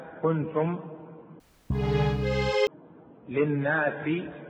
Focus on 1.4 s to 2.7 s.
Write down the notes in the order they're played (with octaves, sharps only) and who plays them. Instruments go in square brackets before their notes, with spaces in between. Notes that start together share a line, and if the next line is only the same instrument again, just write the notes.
[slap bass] C2 [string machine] D3 G#4
[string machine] G#4 C5 C6